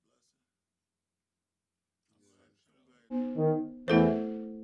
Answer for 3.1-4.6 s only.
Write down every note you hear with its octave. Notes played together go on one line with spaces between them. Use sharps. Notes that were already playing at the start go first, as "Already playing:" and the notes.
Already playing: B3 D#4 C5
D#3
E2 E3 A3 E4 A4 C5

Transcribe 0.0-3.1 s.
blessing. I'm Yeah. glad, I'm glad